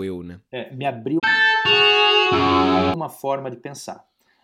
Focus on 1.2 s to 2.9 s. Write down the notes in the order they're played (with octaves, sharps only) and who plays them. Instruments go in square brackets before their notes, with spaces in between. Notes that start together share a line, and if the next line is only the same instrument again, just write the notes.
[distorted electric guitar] A4 [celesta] G6 A6
[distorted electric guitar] F#4 [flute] G#4 [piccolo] F7
[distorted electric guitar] F#2 [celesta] F4 [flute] G#4 [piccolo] E6